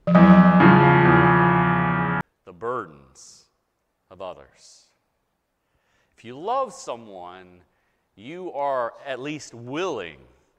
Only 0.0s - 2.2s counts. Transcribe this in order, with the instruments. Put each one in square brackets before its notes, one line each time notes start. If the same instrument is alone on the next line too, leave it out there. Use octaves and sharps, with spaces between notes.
[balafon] F3
[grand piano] E2 [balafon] F#3
[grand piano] C#3 F3
E2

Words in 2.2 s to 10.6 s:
the burdens of others. If you love someone, you are at least willing